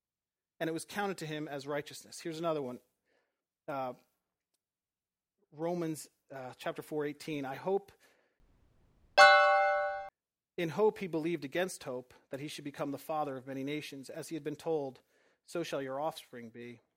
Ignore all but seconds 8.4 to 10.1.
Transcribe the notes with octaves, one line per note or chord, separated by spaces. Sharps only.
D5 G5 C#6 E6 F#6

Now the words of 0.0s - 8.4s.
And it was counted to him as righteousness. Here's another one. Uh, Romans uh, chapter 4, 18. I hope,